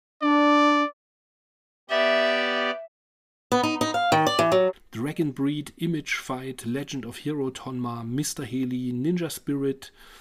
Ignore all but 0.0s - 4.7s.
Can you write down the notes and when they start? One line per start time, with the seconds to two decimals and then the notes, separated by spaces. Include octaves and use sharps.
0.22 D4 D5
1.90 B3 G4 D5 E5
3.52 B3
3.63 D#4
3.81 D#4
3.94 F5
4.12 D#3
4.27 D5
4.39 E3
4.52 F#3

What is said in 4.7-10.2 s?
Dragon Breed, Image Fight, Legend of Hero Tonma, Mr. Haley, Ninja Spirit,